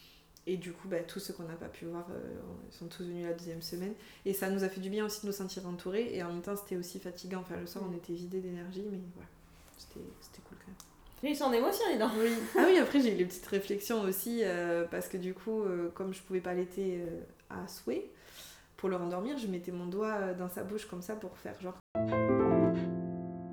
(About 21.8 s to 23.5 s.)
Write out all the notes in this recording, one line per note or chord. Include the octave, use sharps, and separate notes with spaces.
A2 E5
A2 C5
C4 G4
A4
F3
E4
E4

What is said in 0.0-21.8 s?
Et du coup, bah, tous ceux qu'on n'a pas pu voir sont tous venus la deuxième semaine. Et ça nous a fait du bien aussi de nous sentir entourés. Et en même temps, c'était aussi fatigant. Enfin, le soir, on était vidés d'énergie, mais voilà. C'était cool quand même. J'ai eu son émotion, les dents. Oui. Ah oui, après j'ai eu les petites réflexions aussi, euh, parce que du coup, euh, comme je pouvais pas allaiter euh, à souhait, pour le rendormir, je mettais mon doigt dans sa bouche comme ça pour faire genre